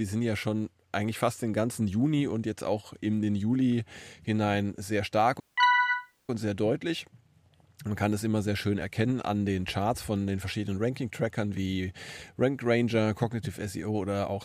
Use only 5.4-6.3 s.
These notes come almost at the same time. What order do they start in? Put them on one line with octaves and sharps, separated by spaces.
B5 F#6 B6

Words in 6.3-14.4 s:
und sehr deutlich. Man kann es immer sehr schön erkennen an den Charts von den verschiedenen Ranking-Trackern wie Rank Ranger, Cognitive SEO oder auch